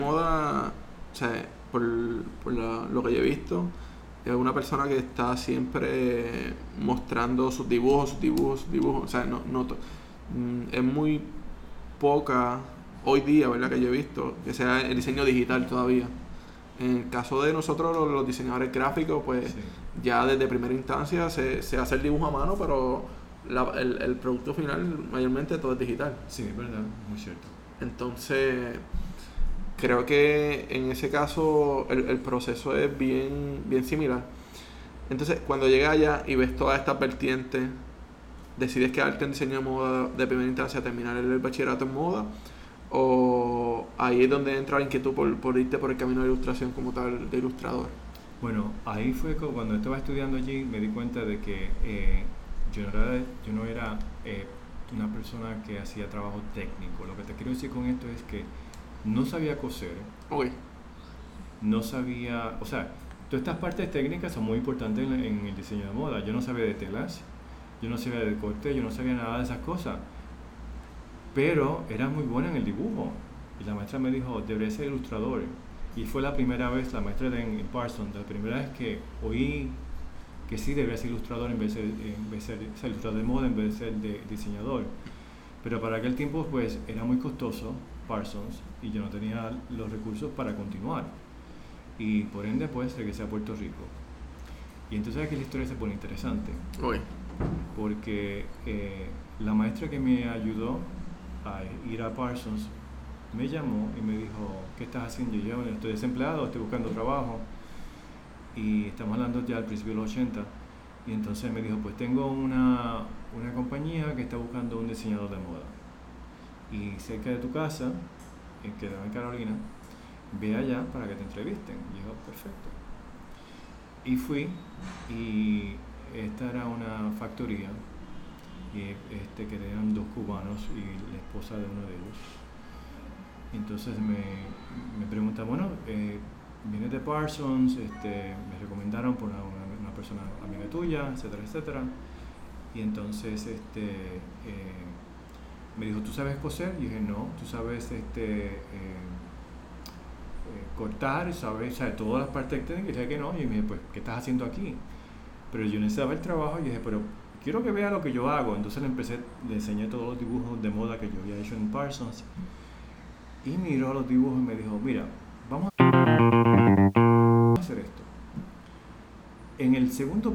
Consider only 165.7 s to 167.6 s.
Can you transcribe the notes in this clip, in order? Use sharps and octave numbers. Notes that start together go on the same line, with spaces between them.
C3 F3
C3 F3
A#2 D#3
A#2
A#2
A#2
G2
A#2
G2
G2
A#2